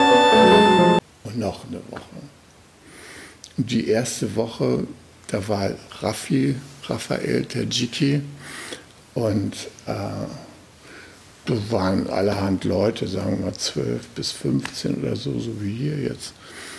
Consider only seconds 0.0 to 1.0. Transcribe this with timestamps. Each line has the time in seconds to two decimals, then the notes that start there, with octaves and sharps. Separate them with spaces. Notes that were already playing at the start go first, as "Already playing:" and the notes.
Already playing: B3 C#4 D4 A5
0.11 B3
0.32 A3
0.42 F#3
0.51 G#3
0.65 F#3
0.78 F3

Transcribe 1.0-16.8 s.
und noch eine Woche. Und die erste Woche, da war Raffi, Raphael Terjiki, und äh, da waren allerhand Leute, sagen wir 12 bis 15 oder so, so wie hier jetzt.